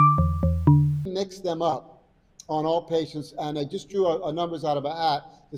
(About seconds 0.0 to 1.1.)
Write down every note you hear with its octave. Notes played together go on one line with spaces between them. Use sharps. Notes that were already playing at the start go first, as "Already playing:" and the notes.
Already playing: D3 D6
E2
E2
D3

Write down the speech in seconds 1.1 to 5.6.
mixed them up on all patients, and they just drew a, a numbers out of a hat to